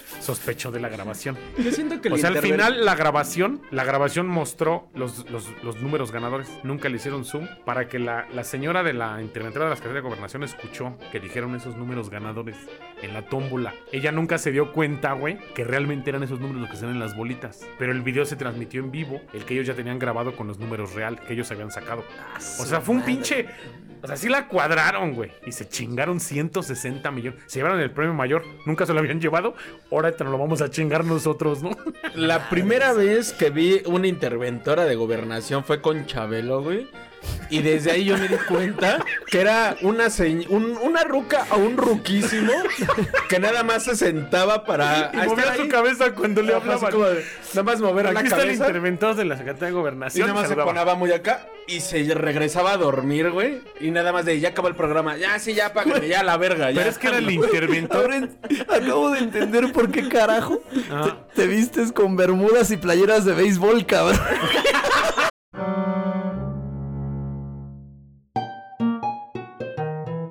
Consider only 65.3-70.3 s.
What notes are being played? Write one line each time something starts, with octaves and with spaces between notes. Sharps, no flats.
F#3 G3
C#2
G5
A#3
G#5
F#4
C5
D#3
E3